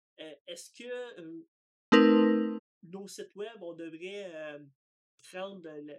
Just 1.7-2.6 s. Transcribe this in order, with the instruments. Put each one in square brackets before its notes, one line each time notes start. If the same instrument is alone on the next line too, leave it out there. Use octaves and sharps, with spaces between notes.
[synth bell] A3 C4 D#4 A#4 B4